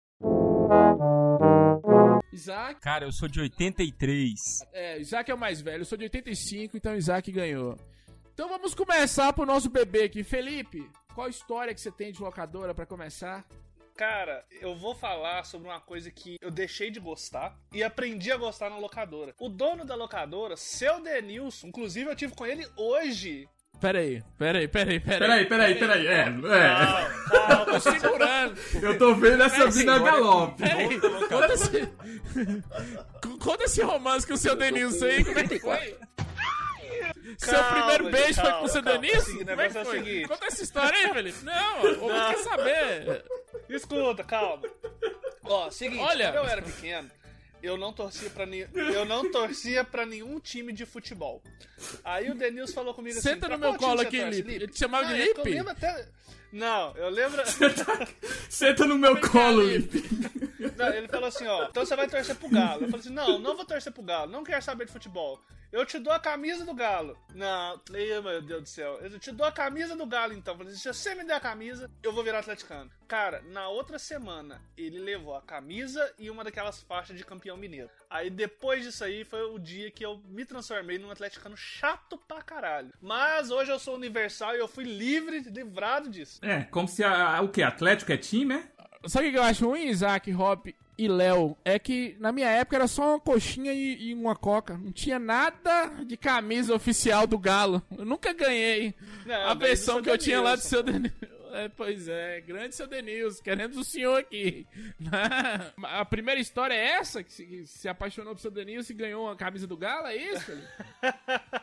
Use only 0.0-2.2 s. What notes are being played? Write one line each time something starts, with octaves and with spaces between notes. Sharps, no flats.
A1 F2 G#2 A3
E2 G#3
D3 D4
G2 D#3
B2 F3 G#3